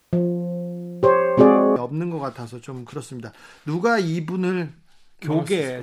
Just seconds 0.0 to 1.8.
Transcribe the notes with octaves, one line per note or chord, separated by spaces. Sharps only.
F3
G4 C5 C#5
G#3 C4 F#4 G#4 D5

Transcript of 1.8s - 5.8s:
없는 것 같아서 좀 그렇습니다. 누가 이분을 교계